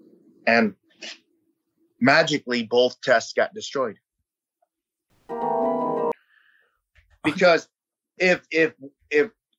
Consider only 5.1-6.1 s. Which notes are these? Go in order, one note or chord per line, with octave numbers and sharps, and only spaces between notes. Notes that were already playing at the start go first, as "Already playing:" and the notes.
A#3 E4 G4 A#4
E3 A3 B3
C#3 E4 A#4 B5
D#3 G#3 E4
G3 A#3 A#4 C5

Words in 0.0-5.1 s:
and magically both tests got destroyed.